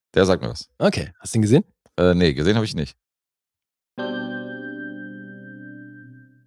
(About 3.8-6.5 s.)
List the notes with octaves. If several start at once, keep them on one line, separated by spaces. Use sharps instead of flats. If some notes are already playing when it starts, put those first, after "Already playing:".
B2 G3 C4 D4 G6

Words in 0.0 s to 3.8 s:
der sagt mir was. Okay, hast du ihn gesehen? Äh, nee, gesehen habe ich nicht.